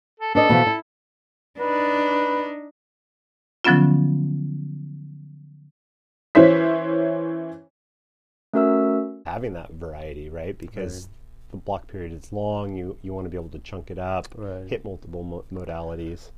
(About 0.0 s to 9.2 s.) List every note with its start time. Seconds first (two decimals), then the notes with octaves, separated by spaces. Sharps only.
0.20 A4
0.35 D4 A4 B4 D#5
0.49 B2 E3 F3
0.66 E4
1.60 D4 D#4 B4
3.64 D3 F3 F#3 B3 C#4 F4
6.35 E3 C#4 E4 C5 B6
8.53 A3 C#4 F#4 A#4 E5 E6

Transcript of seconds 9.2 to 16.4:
having that variety, right? Because Right. the block period is long. You you want to be able to chunk it up, Right. hit multiple mo- modalities.